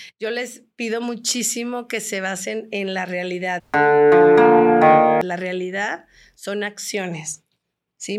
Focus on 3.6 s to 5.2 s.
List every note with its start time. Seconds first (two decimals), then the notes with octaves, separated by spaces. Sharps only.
3.74 D3
4.12 F3
4.37 A#3
4.81 D#3